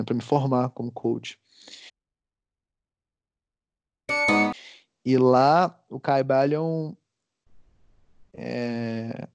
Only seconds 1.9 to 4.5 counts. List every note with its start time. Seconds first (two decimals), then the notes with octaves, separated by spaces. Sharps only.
4.09 D4 C#7
4.28 G#2 B3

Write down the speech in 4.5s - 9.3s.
E lá o Caibalion é,